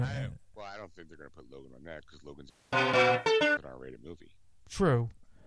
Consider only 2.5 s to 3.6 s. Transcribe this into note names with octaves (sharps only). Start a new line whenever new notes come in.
B2
A#2
A4
D4